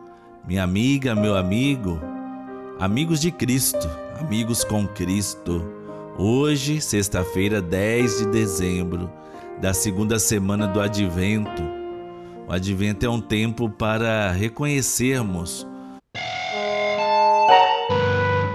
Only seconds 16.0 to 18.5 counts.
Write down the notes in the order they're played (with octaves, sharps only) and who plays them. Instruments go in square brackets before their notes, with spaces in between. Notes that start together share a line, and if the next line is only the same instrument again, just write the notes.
[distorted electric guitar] F5 F#5
[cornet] G#3
[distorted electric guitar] A5
[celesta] A#4 C#5 F#7 [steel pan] F#5 A#5
[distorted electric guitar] D2 G2 [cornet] B4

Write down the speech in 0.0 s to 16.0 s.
Minha amiga, meu amigo, amigos de Cristo, amigos com Cristo. Hoje, sexta-feira, 10 de dezembro, da segunda semana do Advento. O Advento é um tempo para reconhecermos